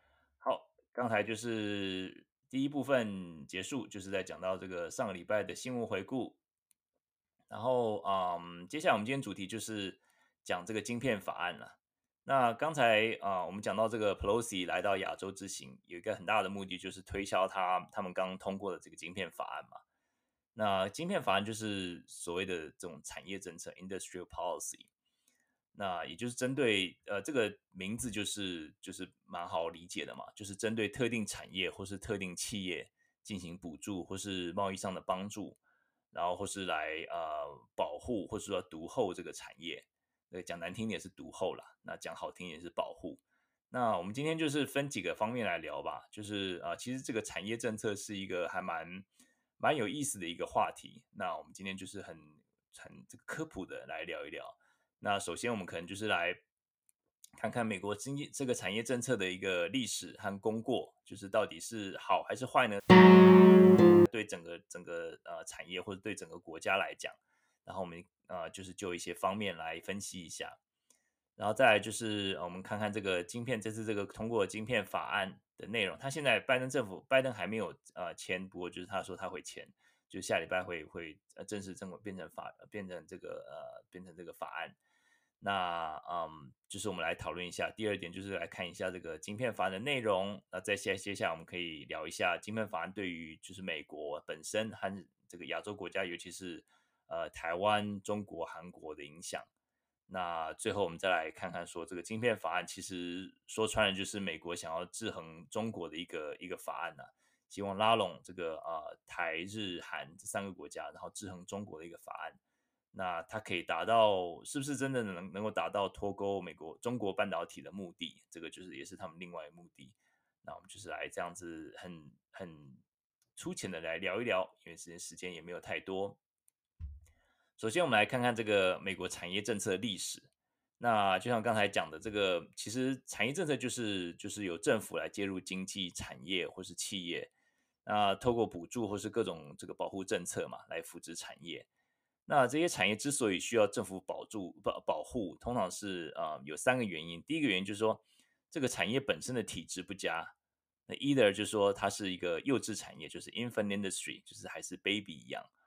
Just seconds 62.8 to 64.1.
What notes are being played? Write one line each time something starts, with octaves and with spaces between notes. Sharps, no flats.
G#2 F#3
F3